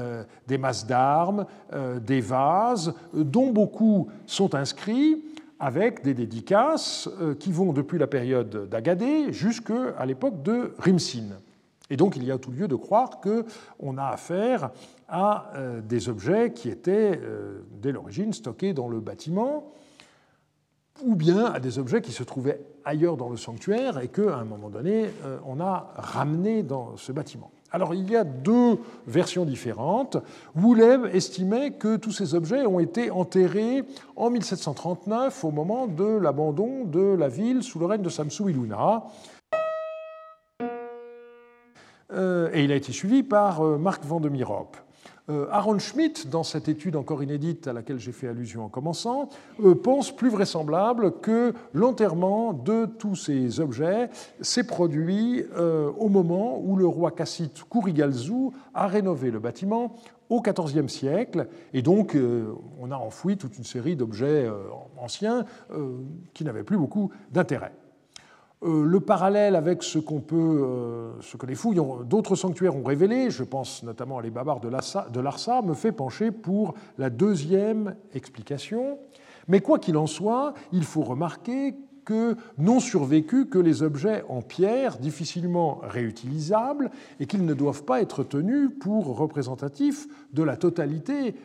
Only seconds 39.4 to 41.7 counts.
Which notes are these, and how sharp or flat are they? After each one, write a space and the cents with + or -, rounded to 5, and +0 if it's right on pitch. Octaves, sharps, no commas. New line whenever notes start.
D#5 +40
A#3 +40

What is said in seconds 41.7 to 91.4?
Euh, et il a été suivi par euh, Marc van de Mirop. Euh, Aaron Schmidt, dans cette étude encore inédite à laquelle j'ai fait allusion en commençant, pense plus vraisemblable que l'enterrement de tous ces objets s'est produit au moment où le roi cassite Kurigalzu a rénové le bâtiment au XIVe siècle, et donc on a enfoui toute une série d'objets anciens qui n'avaient plus beaucoup d'intérêt. Euh, le parallèle avec ce, peut, euh, ce que les fouilles d'autres sanctuaires ont révélé, je pense notamment à les babards de Larsa, me fait pencher pour la deuxième explication. Mais quoi qu'il en soit, il faut remarquer que n'ont survécu que les objets en pierre difficilement réutilisables et qu'ils ne doivent pas être tenus pour représentatifs de la totalité